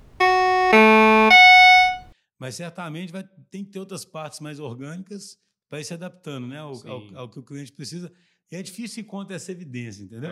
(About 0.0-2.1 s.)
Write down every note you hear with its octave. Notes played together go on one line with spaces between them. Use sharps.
F#4
A3
F#5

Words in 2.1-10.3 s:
Mas certamente vai, tem que ter outras partes mais orgânicas para ir se adaptando né, ao, ao, ao, que o cliente precisa. E é difícil encontrar essa evidência, entendeu?